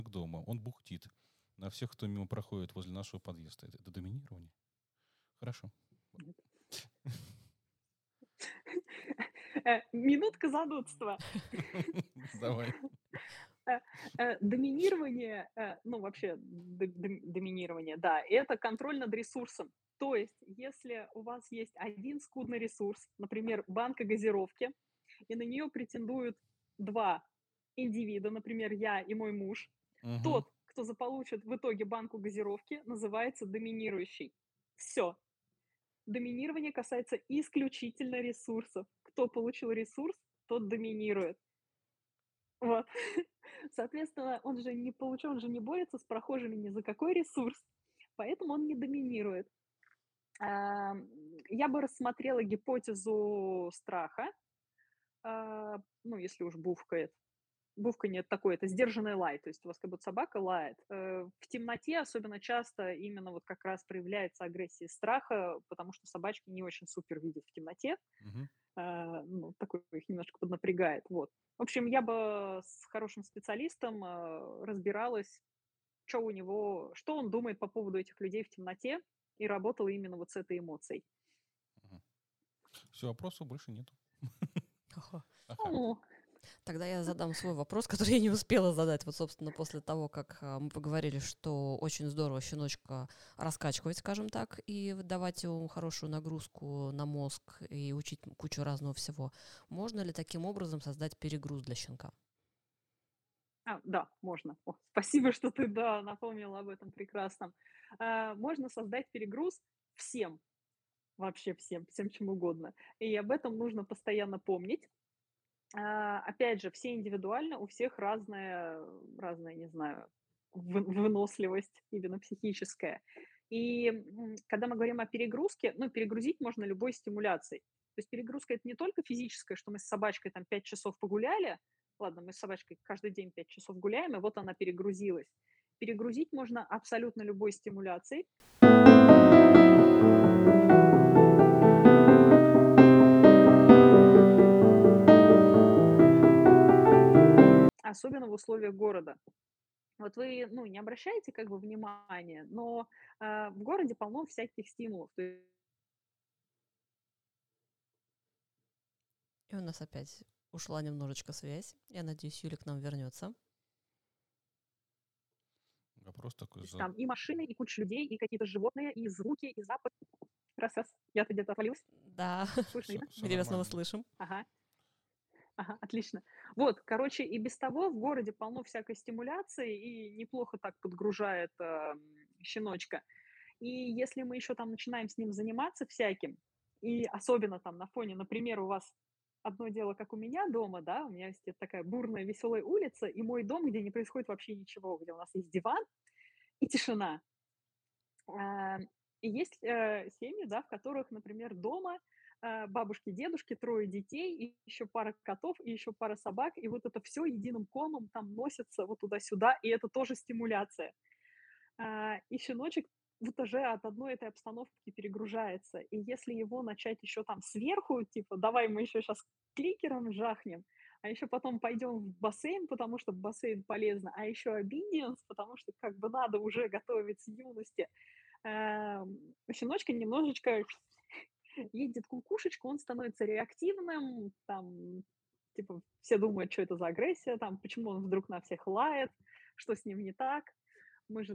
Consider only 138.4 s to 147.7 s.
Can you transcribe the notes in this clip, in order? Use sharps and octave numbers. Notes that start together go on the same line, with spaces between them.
A2 B3
A2 C4
F#3 D#4
F#3 E4
F#3 E4
F#3
A2
F#3
G3 E4
E3 F#4
C3
E3 A4
C3 G4
E3 A3
C3 B3
C3 C4
C3 D#4
C3
C3 C4
C3
G3 D#4
C3
C3 B3
G3
G3
G3
A2
G3
A2 D#4
G3
A2
E3
C3 E4
C3 E4
C3 F#4
C3 G4
A4
C3 G4
D#3 E4
G3 C4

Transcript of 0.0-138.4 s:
к дому. Он бухтит на всех, кто мимо проходит возле нашего подъезда. Это, это доминирование? Хорошо. Э, минутка занудства. Давай. Э, э, доминирование, ну вообще доминирование, да, это контроль над ресурсом. То есть, если у вас есть один скудный ресурс, например, банка газировки, и на нее претендуют два индивида, например, я и мой муж, угу. тот, кто заполучит в итоге банку газировки, называется доминирующий. Все, доминирование касается исключительно ресурсов. Кто получил ресурс, тот доминирует. Вот. Соответственно, он же не получил, он же не борется с прохожими ни за какой ресурс, поэтому он не доминирует. Я бы рассмотрела гипотезу страха, а, ну, если уж бувкает. Бувка нет такой, это сдержанный лай, то есть у вас как будто собака лает. Э, в темноте особенно часто именно вот как раз проявляется агрессия страха, потому что собачки не очень супер видят в темноте. Uh-huh. Ну, такой их немножко поднапрягает. Вот. В общем, я бы с хорошим специалистом э, разбиралась, что у него, что он думает по поводу этих людей в темноте, и работала именно вот с этой эмоцией. Все, вопросов больше нету. Тогда я задам свой вопрос, который я не успела задать. Вот, собственно, после того, как а, мы поговорили, что очень здорово щеночка раскачивать, скажем так, и давать ему хорошую нагрузку на мозг и учить кучу разного всего. Можно ли таким образом создать перегруз для щенка? А, да, можно. О, спасибо, что ты, да, напомнила об этом прекрасном. А, можно создать перегруз всем, вообще всем, всем чем угодно. И об этом нужно постоянно помнить. А, опять же, все индивидуально, у всех разная, разная, не знаю, выносливость именно психическая. И когда мы говорим о перегрузке, ну, перегрузить можно любой стимуляцией. То есть перегрузка– это не только физическая, что мы с собачкой там 5 часов погуляли, ладно, мы с собачкой каждый день 5 часов гуляем, и вот она перегрузилась. Перегрузить можно абсолютно любой стимуляцией,